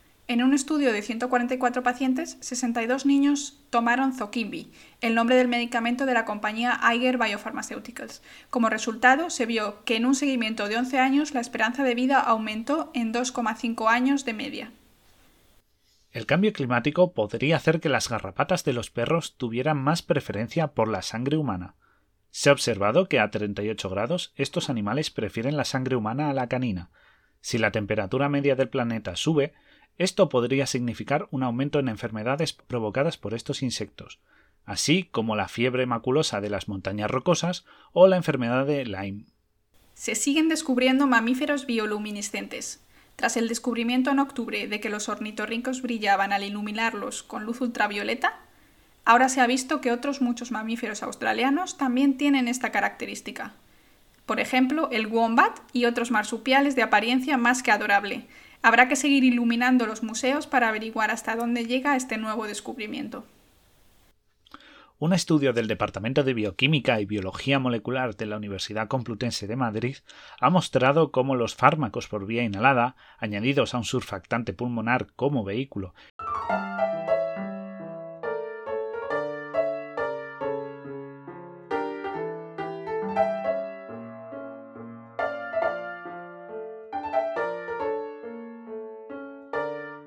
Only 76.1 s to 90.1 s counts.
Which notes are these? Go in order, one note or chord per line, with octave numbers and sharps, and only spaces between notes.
E6
D6
C#6
A#5
G3 F5 A5
E5 G5
E3
C#5 E5
G3
E3
A3 A#4 D5
A3 A4 C#5
A#4
C#5
D3 A#4 D5
D3 C#5 E5
C#3 A#4 D5
C#3 A4 C#5
C#3
F3
D4 G4 A#4
G4
E3 A4
E3 G4
A4
G3
A5
E5 G5
C#4 C#5 E5
A#2
C#4
A#2
C#4 D5 F5
E5
F3 D5 F5
F3
A3
D4 G5
A5
E5 G5
F3 A#4 D5
A#4
D4 A4 C#5
A#3
A3
C#4
D3 A#4 D5